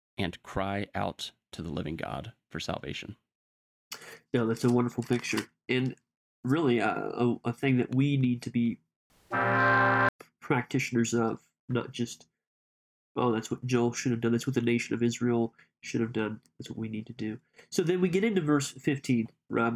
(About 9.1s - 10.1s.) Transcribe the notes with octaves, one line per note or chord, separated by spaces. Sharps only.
A#2 G3 C4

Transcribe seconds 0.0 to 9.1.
and cry out to the living God for salvation. Yeah, that's a wonderful picture. And really, uh, a, a thing that we need to be